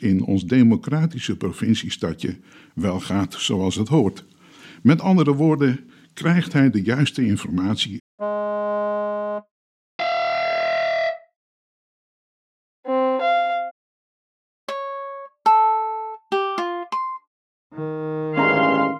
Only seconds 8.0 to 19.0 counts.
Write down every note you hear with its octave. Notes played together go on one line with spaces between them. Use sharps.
G#3
E5 F5
C4
F5
C#5
A4
G4
F4
C6
D#3
A1 G2 G#3 C#4 F5 A#5 C6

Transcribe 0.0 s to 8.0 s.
in ons democratische provinciestadje wel gaat zoals het hoort. Met andere woorden, krijgt hij de juiste informatie